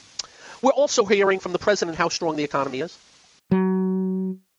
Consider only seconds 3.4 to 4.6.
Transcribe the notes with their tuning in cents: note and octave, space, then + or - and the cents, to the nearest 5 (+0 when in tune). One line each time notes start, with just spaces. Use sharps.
F#3 +25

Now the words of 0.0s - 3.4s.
We're also hearing from the president how strong the economy is.